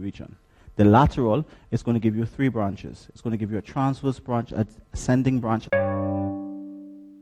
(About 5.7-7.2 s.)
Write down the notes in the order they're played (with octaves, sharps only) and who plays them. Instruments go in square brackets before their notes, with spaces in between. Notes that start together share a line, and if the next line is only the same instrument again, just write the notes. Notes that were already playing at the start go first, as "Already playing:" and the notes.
[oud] G2 [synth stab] C#5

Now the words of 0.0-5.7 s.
region. The lateral is going to give you three branches. It's going to give you a transverse branch, a ascending branch,